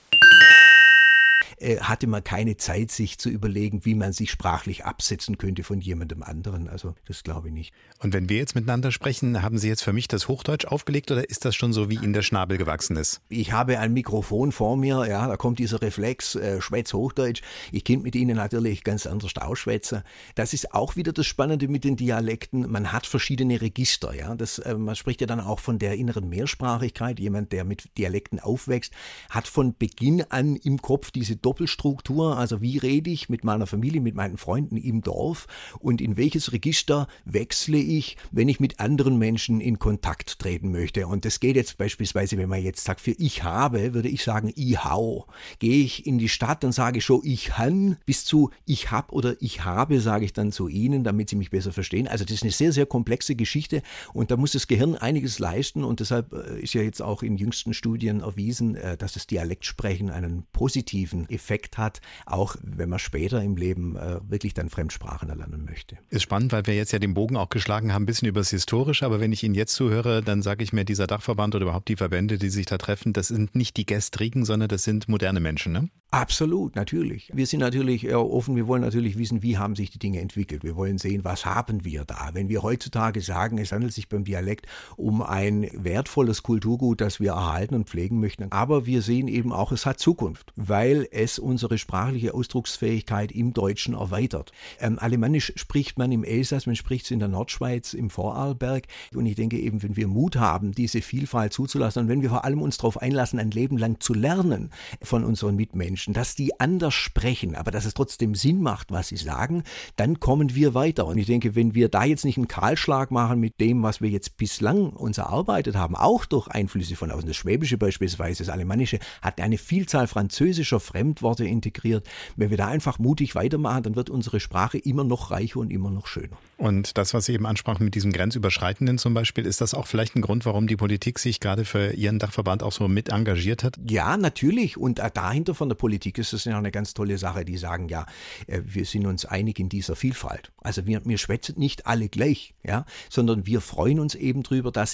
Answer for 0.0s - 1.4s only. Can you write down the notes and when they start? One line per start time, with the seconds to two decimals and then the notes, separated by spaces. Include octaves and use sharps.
0.13 F7
0.22 G6
0.31 F#7
0.41 A#6
0.50 E7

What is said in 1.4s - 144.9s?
äh, hatte man keine Zeit, sich zu überlegen, wie man sich sprachlich absetzen könnte von jemandem anderen. Also das glaube ich nicht. Und wenn wir jetzt miteinander sprechen, haben Sie jetzt für mich das Hochdeutsch aufgelegt oder ist das schon so, wie Ihnen der Schnabel gewachsen ist? Ich habe ein Mikrofon vor mir, ja, da kommt dieser Reflex, äh, Schwätz Hochdeutsch. Ich könnte mit Ihnen natürlich ganz anders ausschwätzen. Das ist auch wieder das Spannende mit den Dialekten. Man hat verschiedene Register, ja. Das, äh, man spricht ja dann auch von der inneren Mehrsprachigkeit. Jemand, der mit Dialekten aufwächst, hat von Beginn an im Kopf diese Doppelstruktur. Also wie rede ich mit meiner Familie, mit meinen Freunden im Dorf und in welches Register wechsle ich, wenn ich mit anderen Menschen in Kontakt treten möchte. Und das geht jetzt beispielsweise, wenn man jetzt sagt, für ich habe, würde ich sagen, ich hau. Gehe ich in die Stadt und sage schon, ich han, bis zu ich hab oder ich habe, sage ich dann zu Ihnen, damit Sie mich besser verstehen. Also das ist eine sehr, sehr komplexe Geschichte und da muss das Gehirn einiges leisten und deshalb äh, ist ja jetzt auch in jüngsten Studien erwiesen, äh, dass das Dialektsprechen einen positiven Effekt hat, auch wenn man später im Leben äh, wirklich dann Fremdsprachen erlernen möchte. Ist spannend, weil wir jetzt ja den Bogen auch geschlagen haben, ein bisschen übers Historische, aber wenn ich Ihnen jetzt zuhöre, dann sage ich mir, dieser Dachverband oder überhaupt die Verbände, die sich da treffen, das sind nicht die Gestrigen, sondern das sind moderne Menschen, ne? Absolut, natürlich. Wir sind natürlich äh, offen, wir wollen natürlich wissen, wie haben sich die Dinge entwickelt. Wir wollen sehen, was haben wir da. Wenn wir heutzutage sagen, es handelt sich beim Dialekt um ein wertvolles Kulturgut, das wir erhalten und pflegen möchten, aber wir sehen eben auch, es hat Zukunft, weil es unsere sprachliche Ausdrucksfähigkeit im Deutschen erweitert. Ähm, Alemannisch spricht man im Elsass, man spricht es in der Nordschweiz, im Vorarlberg und ich denke eben, wenn wir Mut haben, diese Vielfalt zuzulassen und wenn wir vor allem uns darauf einlassen, ein Leben lang zu lernen von unseren Mitmenschen, Menschen, dass die anders sprechen, aber dass es trotzdem Sinn macht, was sie sagen, dann kommen wir weiter. Und ich denke, wenn wir da jetzt nicht einen Kahlschlag machen mit dem, was wir jetzt bislang uns erarbeitet haben, auch durch Einflüsse von außen, das Schwäbische beispielsweise, das Alemannische, hat eine Vielzahl französischer Fremdworte integriert. Wenn wir da einfach mutig weitermachen, dann wird unsere Sprache immer noch reicher und immer noch schöner. Und das, was Sie eben ansprachen mit diesem Grenzüberschreitenden zum Beispiel, ist das auch vielleicht ein Grund, warum die Politik sich gerade für Ihren Dachverband auch so mit engagiert hat? Ja, natürlich. Und dahinter von der Politik ist das ja eine ganz tolle Sache. Die sagen ja, äh, wir sind uns einig in dieser Vielfalt. Also wir, wir schwätzen nicht alle gleich, ja, sondern wir freuen uns eben drüber, dass